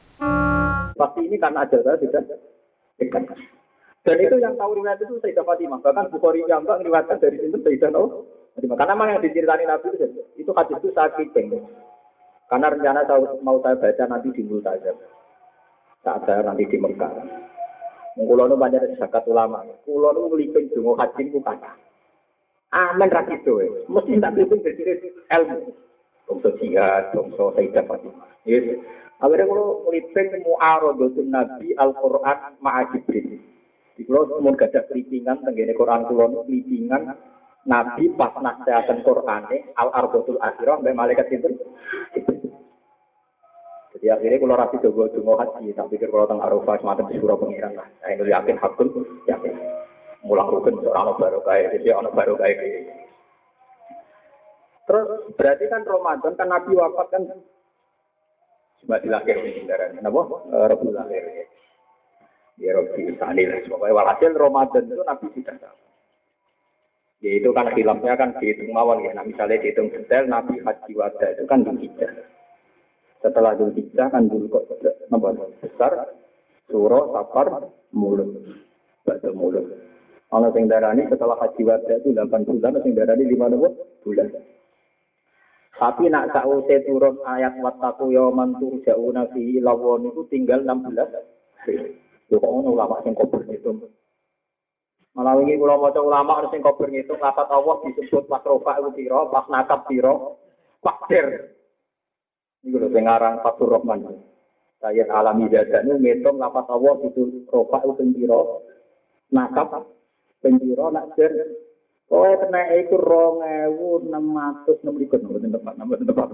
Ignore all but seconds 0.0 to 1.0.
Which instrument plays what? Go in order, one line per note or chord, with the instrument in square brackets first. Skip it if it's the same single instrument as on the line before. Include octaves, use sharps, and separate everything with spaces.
[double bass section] C2 G2 F3 [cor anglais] C#4 [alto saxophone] D4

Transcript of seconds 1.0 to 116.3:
Pasti ini karena ajal saya tidak dekat. Dan itu yang tahu riwayat itu Sayyidah Fatimah. Bahkan Bukhari yang mbak meriwayatkan dari sini Sayyidah Fatimah. Karena memang yang diceritakan Nabi itu, itu hadis itu saya kiting. Karena rencana saya, mau saya baca nanti di Musa saja. Saat saya nanti di Mekah. Kulo nu banyak zakat ulama. Kulo nu ngelipin dungo haji ku kata. Amin ra gitu. Mesti tak ngelipin dari ilmu. Bangsa jihad, bangsa Sayyidah Fatimah. Yes. Akhirnya kalau ngelipin mu'arodatun Nabi Al-Quran ma'a Jibril. Di kalau mau gajah kelipingan, tenggine Quran kulo kelipingan Nabi pas nasihatan Quran al-arbatul akhirah mbak malaikat itu. Jadi akhirnya kalau rapi coba dungo haji, tak pikir kalau tentang Arafah semacam di surau pengiran lah. Saya ini yakin hakun, yakin. Mulang rukun seorang baru kayak, jadi orang baru kayak gitu. Terus berarti kan Ramadan kan Nabi wafat kan cuma dilahir di darah ini, nabo Rabu lahir. Ya Rabi Sani lah, pokoknya walhasil Ramadan itu Nabi sudah tahu. Ya itu kan filmnya kan dihitung mawon ya. Nah misalnya dihitung detail Nabi Haji Wada itu kan dihijah. Setelah dihijah kan dulu kok nomor besar surah safar mulut. Baca mulut. Kalau sing darani setelah Haji Wada itu 8 bulan, sing darani 5 bulan. Tapi nak sausé turun ayat wattaku yauman turja'una fi lawon itu tinggal 16. Yo kok ono ulama sing kober itu. Malah wingi kula maca ulama ana sing kober ngitung lapat Allah disebut pas rofa iku pira, pas nakap pira, fakir. Iku lho sing aran Fatur Rahman. Saya alami dadane ngitung lapat Allah itu rofa iku pira, nakap pira nak Kowe kena iku 2600 nemrikut mboten tepat, mboten tepat.